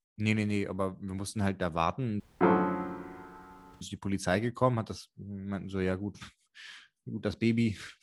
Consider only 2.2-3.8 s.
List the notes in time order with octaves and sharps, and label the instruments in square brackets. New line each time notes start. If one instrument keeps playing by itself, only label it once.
[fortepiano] F#2 A2 D3 F3 F#3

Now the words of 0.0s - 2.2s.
Nee, nee, nee, aber wir mussten halt da warten.